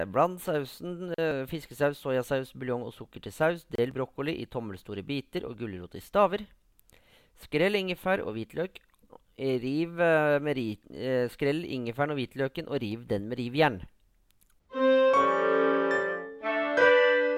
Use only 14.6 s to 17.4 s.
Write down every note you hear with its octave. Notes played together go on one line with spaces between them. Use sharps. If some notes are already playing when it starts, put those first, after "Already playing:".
C4 C5
F3 G3 C#4 A4 C#6
A6
A3 D4
B4 D5 A5 B5 G6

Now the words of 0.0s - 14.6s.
Bland sausen, øh, fiskesaus, soyasaus, buljong og sukker til saus. Del brokkoli i tommelstore biter og gulrot i staver. Skrell ingefær og hvitløk. Riv eh, med ri, eh, Skrell ingefæren og hvitløken og riv den med rivjern.